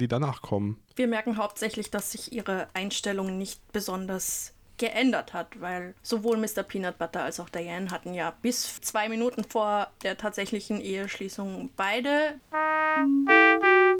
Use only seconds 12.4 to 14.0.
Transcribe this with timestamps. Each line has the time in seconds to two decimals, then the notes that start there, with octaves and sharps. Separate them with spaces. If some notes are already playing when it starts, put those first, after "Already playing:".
12.54 D#4
12.96 C#4
13.28 E4 G4 A4 F5
13.63 F#4 G4